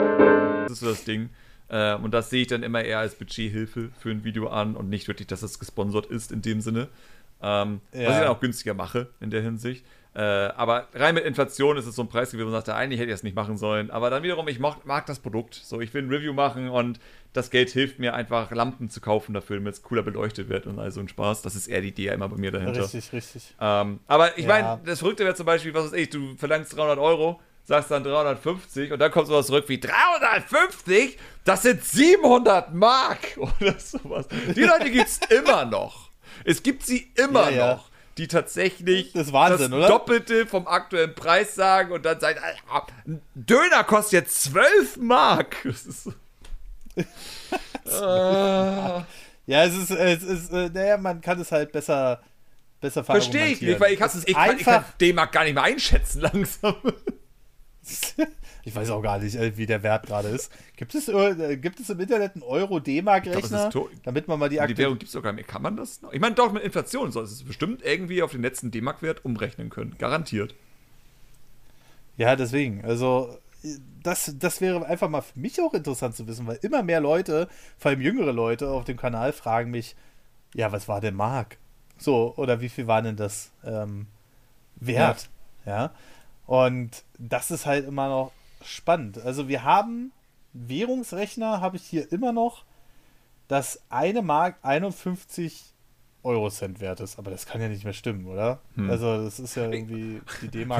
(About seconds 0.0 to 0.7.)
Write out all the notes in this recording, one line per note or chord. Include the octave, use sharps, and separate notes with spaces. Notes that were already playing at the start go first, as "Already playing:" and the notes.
Already playing: G#3 D4 A4 C5
G#3 D4 A4 C5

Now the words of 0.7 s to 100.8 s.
ist so das Ding. Äh, und das sehe ich dann immer eher als Budgethilfe für ein Video an und nicht wirklich, dass es gesponsert ist in dem Sinne. Ähm, Was Ja. ich dann auch günstiger mache in der Hinsicht. Äh, aber rein mit Inflation ist es so ein Preis gewesen, wo man sagte, eigentlich hätte ich das nicht machen sollen. Aber dann wiederum, ich mag, mag das Produkt. So, ich will ein Review machen und das Geld hilft mir einfach, Lampen zu kaufen dafür, damit es cooler beleuchtet wird und all so ein Spaß. Das ist eher die Idee immer bei mir dahinter. Richtig, richtig. Ähm, aber ich Ja. meine, das Verrückte wäre zum Beispiel, was weiß ich, du verlangst 300 Euro, sagst dann 350 und dann kommt sowas zurück wie 350? Das sind 700 Mark oder sowas. Die Leute gibt's immer noch. Es gibt sie immer Ja, ja. Die tatsächlich Das Wahnsinn, das oder? Doppelte vom aktuellen Preis sagen und dann sagen, Alter, ein Döner kostet jetzt 12 Mark. Das ist so. Ah. Ja, es ist, es ist, äh, naja, man kann es halt besser, besser Verstehe ich nicht, weil ich, kann kann, ich, kann, ich kann einfach, D-Mark gar nicht mehr einschätzen langsam. ich weiß auch gar nicht, äh, wie der Wert gerade ist. Gibt es, äh, gibt es im Internet einen Euro-D-Mark-Rechner, damit man mal die Die aktuelle Währung gibt es doch gar nicht mehr. Kann man das noch? Ich meine, doch, mit Inflation soll es bestimmt irgendwie auf den letzten D-Mark-Wert umrechnen können. Garantiert. Ja, deswegen. Also, das, das wäre einfach mal für mich auch interessant zu wissen, weil immer mehr Leute, vor allem jüngere Leute auf dem Kanal, fragen mich, ja, was war denn Mark? So, oder wie viel war denn das ähm, wert? Ja. Und das ist halt immer noch spannend. Also, wir haben Währungsrechner, habe ich hier immer noch, dass eine Mark 51 Eurocent wert ist. Aber das kann ja nicht mehr stimmen, oder? Hm. Also, das ist ja irgendwie die D-Mark.